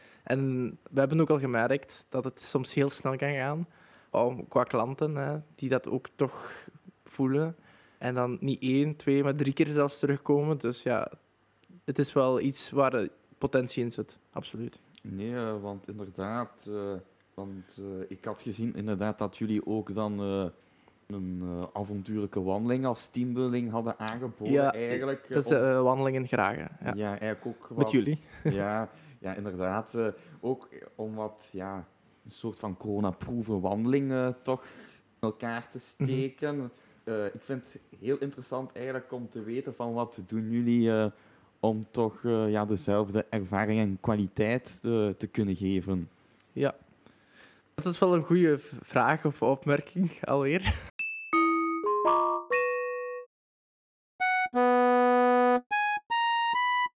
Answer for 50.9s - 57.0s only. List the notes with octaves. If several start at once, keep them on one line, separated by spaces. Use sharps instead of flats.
E7
E4 D#6 C#7
G#4 C6
F4 D#5 A#5 B5 C#6 D6
B4 C#6 A#6 D#7 E7
F#5
B3
G#5
A#5
B5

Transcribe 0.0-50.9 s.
En we hebben ook al gemerkt dat het soms heel snel kan gaan, om, qua klanten die dat ook toch voelen. En dan niet één, twee, maar drie keer zelfs terugkomen. Dus ja, het is wel iets waar potentie in zit, absoluut. Nee, uh, want inderdaad, uh, want uh, ik had gezien inderdaad dat jullie ook dan een avontuurlijke wandeling als teambuilding hadden aangeboden. Ja, eigenlijk, dat is de wandeling in Gragen. Ja. ja, eigenlijk ook wat, Met jullie. ja, ja, inderdaad. ook om wat, ja, een soort van coronaproeven wandeling toch in elkaar te steken. Mm -hmm. Uh, ik vind het heel interessant eigenlijk om te weten van wat doen jullie uh, om toch uh, ja, dezelfde ervaring en kwaliteit te, te kunnen geven. Ja, dat is wel een goede vraag of opmerking alweer.